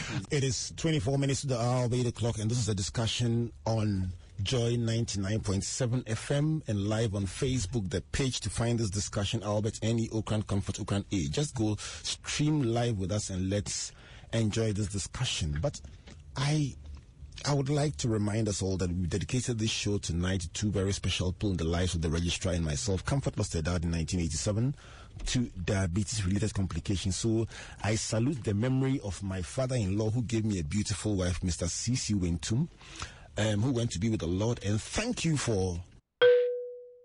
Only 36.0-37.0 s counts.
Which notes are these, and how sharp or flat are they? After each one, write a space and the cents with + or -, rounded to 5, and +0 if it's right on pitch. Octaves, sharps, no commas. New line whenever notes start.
B4 -10